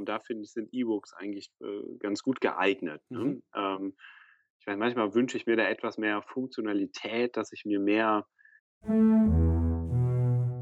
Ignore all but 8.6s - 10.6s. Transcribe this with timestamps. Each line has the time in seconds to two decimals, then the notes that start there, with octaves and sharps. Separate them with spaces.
8.85 A3
9.30 E2
9.90 B2